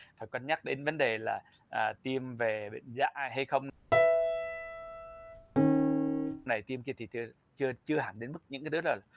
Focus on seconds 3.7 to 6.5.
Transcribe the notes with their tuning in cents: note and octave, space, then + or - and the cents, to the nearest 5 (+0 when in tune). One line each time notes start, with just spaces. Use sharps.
B4 +5 E5 +0
D#3 +0 C#4 -35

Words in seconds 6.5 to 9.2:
này tiêm kia thì chưa chưa, chưa hẳn đến mức những cái đứa là